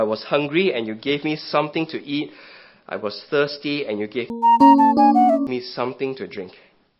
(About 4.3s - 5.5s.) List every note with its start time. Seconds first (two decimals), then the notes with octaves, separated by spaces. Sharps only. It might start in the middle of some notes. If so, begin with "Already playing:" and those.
Already playing: A#3
4.42 A#5
4.60 C#4 A#5
4.78 A5
4.97 D4 G#5
5.15 F#5
5.29 E5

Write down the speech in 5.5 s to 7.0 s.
me something to drink.